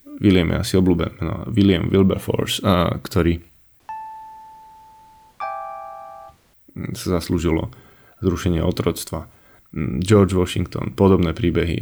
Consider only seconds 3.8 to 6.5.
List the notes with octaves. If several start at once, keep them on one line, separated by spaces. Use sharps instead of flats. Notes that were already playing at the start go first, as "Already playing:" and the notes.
A5
E5 G5 G#5 D6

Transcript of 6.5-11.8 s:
sa zaslúžilo zrušenie otroctva. George Washington, podobné príbehy.